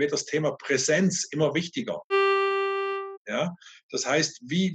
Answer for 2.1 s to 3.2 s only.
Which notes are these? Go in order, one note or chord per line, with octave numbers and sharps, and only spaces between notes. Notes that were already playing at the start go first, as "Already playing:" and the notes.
Already playing: G4